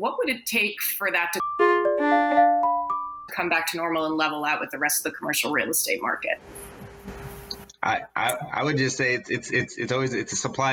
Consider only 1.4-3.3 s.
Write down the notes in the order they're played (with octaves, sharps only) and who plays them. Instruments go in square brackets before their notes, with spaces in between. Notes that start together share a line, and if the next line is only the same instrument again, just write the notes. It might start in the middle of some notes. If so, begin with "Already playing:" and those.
Already playing: [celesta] D6
[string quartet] F4 [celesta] G#4
[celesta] D5
[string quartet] D4
[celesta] F5
F5
B5
D6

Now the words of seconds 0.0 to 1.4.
what would it take for that to